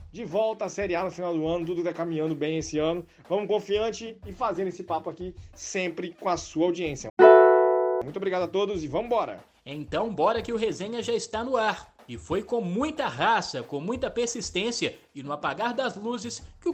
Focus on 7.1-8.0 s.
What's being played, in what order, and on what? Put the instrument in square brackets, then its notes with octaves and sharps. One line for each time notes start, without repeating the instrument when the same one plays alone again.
[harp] F#4 A4 B4 E5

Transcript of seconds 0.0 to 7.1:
de volta à Série A no final do ano, tudo está caminhando bem esse ano. Vamos confiante e fazendo esse papo aqui sempre com a sua audiência.